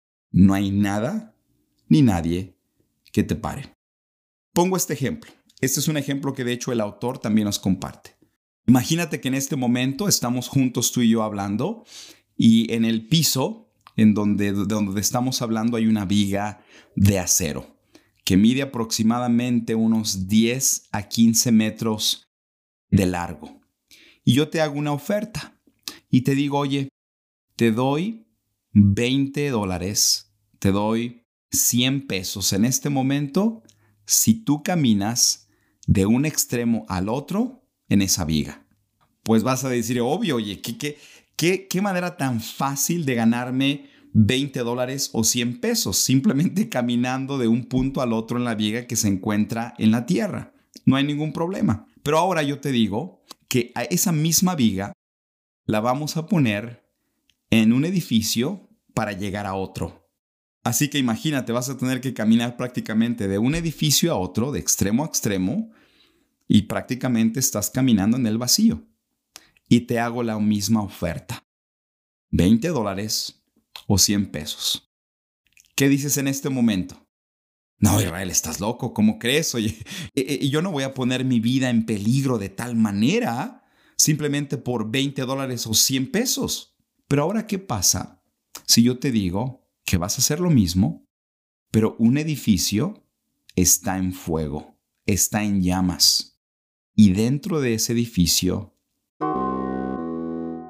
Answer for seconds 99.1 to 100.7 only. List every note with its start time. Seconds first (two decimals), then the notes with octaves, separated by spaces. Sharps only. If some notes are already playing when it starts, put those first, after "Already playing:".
99.21 D#3 G#3 F#4 C6
99.34 C2
99.97 E2